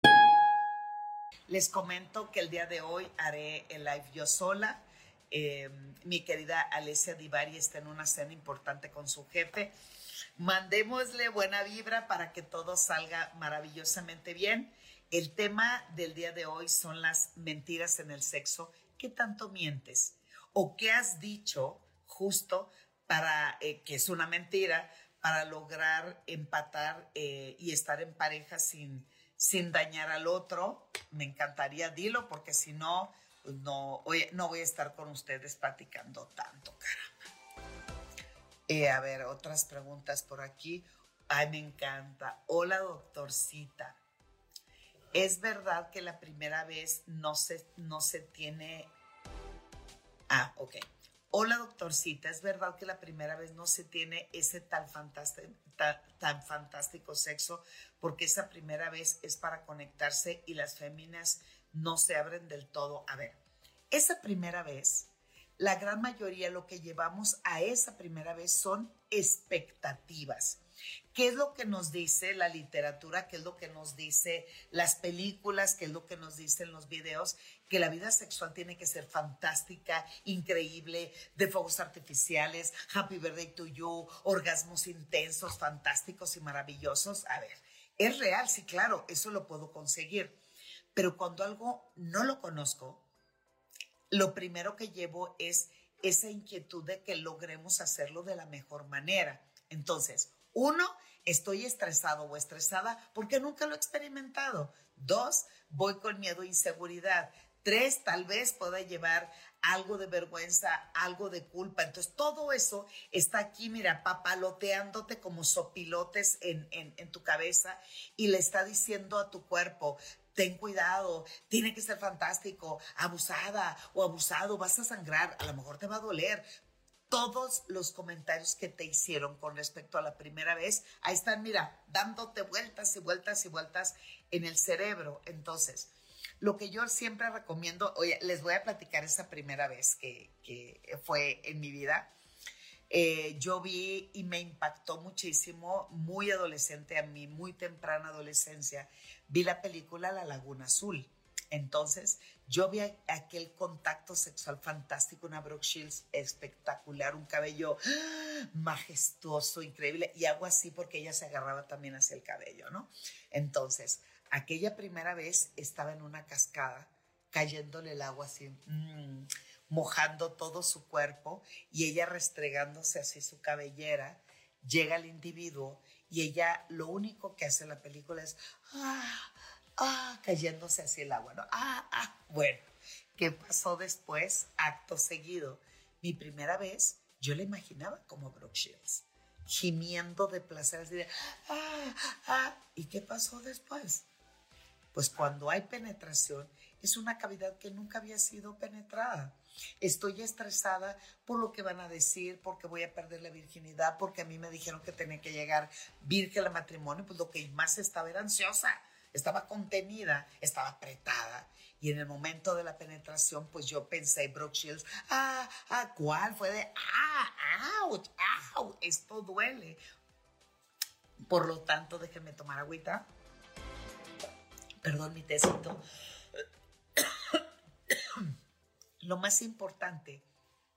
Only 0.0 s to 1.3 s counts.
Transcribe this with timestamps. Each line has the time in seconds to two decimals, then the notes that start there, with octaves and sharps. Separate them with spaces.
0.04 G#5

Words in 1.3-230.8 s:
Les comento que el día de hoy haré el live yo sola. Eh, mi querida Alessia Divari está en una cena importante con su jefe. Mandémosle buena vibra para que todo salga maravillosamente bien. El tema del día de hoy son las mentiras en el sexo. ¿Qué tanto mientes? ¿O qué has dicho justo para, eh, que es una mentira, para lograr empatar eh, y estar en pareja sin, sin dañar al otro. Me encantaría, dilo, porque si no, pues no, no voy a estar con ustedes platicando tanto, caramba. Eh, a ver, otras preguntas por aquí. Ay, me encanta. Hola, doctorcita. Es verdad que la primera vez no se, no se tiene... Ah, ok. Hola doctorcita, es verdad que la primera vez no se tiene ese tan fantástico, tan, fantástico sexo porque esa primera vez es para conectarse y las féminas no se abren del todo. A ver, esa primera vez, la gran mayoría lo que llevamos a esa primera vez son expectativas. ¿Qué es lo que nos dice la literatura? ¿Qué es lo que nos dice las películas? ¿Qué es lo que nos dicen los videos? Que la vida sexual tiene que ser fantástica, increíble, de fuegos artificiales, happy birthday to you, orgasmos intensos, fantásticos y maravillosos. A ver, es real, sí, claro, eso lo puedo conseguir. Pero cuando algo no lo conozco, lo primero que llevo es esa inquietud de que logremos hacerlo de la mejor manera. Entonces, uno, estoy estresado o estresada porque nunca lo he experimentado. Dos, voy con miedo e inseguridad. Tres, tal vez pueda llevar algo de vergüenza, algo de culpa. Entonces, todo eso está aquí, mira, papaloteándote como sopilotes en, en, en tu cabeza y le está diciendo a tu cuerpo, ten cuidado, tiene que ser fantástico, abusada o abusado, vas a sangrar, a lo mejor te va a doler, todos los comentarios que te hicieron con respecto a la primera vez, ahí están, mira, dándote vueltas y vueltas y vueltas en el cerebro. Entonces, lo que yo siempre recomiendo, oye, les voy a platicar esa primera vez que, fue en mi vida. Eh, yo vi y me impactó muchísimo, muy adolescente a mí, muy temprana adolescencia, vi la película La Laguna Azul. Entonces, yo vi aquel contacto sexual fantástico, una Brooke Shields espectacular, un cabello majestuoso, increíble, y hago así porque ella se agarraba también hacia el cabello, ¿no? Entonces, aquella primera vez estaba en una cascada, cayéndole el agua así, mm, mojando todo su cuerpo, y ella restregándose así su cabellera, llega el individuo y ella lo único que hace en la película es, ah, ah, cayéndose hacia el agua, ¿no? Ah, ah, bueno, ¿qué pasó después? Acto seguido. Mi primera vez, yo la imaginaba como Brooke Shields, gimiendo de placer, así de, ah, ah, ¿y qué pasó después? Pues cuando hay penetración, es una cavidad que nunca había sido penetrada. Estoy estresada por lo que van a decir, porque voy a perder la virginidad, porque a mí me dijeron que tenía que llegar virgen al matrimonio, pues lo que más estaba era ansiosa estaba contenida, estaba apretada. Y en el momento de la penetración, pues yo pensé, Brooke Shields, ah, ah, ¿cuál? Fue de, ah, ouch, ouch, esto duele. Por lo tanto, déjenme tomar agüita. Perdón, mi tecito. Lo más importante